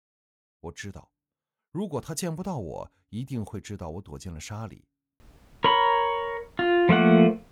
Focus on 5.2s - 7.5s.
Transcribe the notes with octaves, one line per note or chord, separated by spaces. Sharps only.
A#4 C#5 B5
F4
F3 A3 A#3 F#5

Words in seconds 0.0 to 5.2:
我知道，如果他见不到我，一定会知道我躲进了沙里。